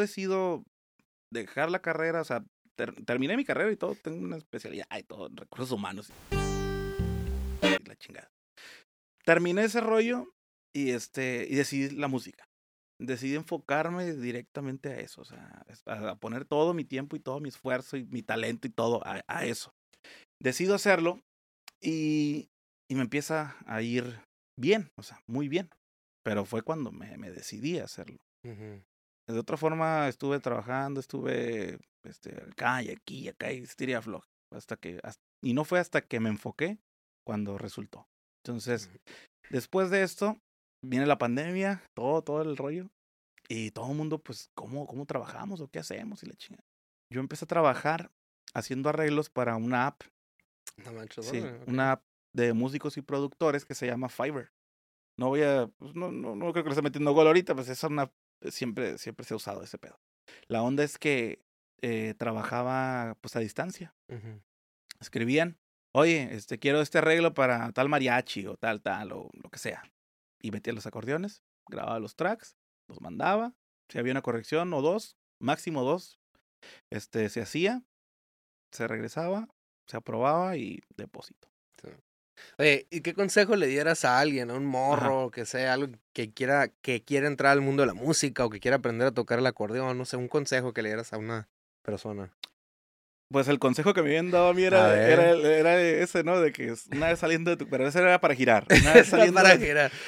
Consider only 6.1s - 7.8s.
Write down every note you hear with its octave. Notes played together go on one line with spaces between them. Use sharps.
G1 G2 D3 G4
D2 A2 F3
C2
F#3 G3 C#4 A#4